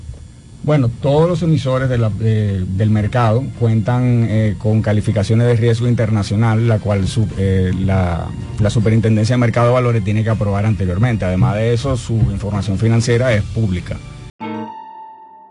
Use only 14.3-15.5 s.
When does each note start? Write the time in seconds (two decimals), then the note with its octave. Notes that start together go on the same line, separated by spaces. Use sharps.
14.40 A2 A3 D#4 A#4 A5
14.54 A#5
14.68 A5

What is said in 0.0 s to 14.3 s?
Bueno, todos los emisores del mercado cuentan eh, con calificaciones de riesgo internacional, la cual eh, la, la Superintendencia de Mercado de Valores tiene que aprobar anteriormente. Además de eso, su información financiera es pública.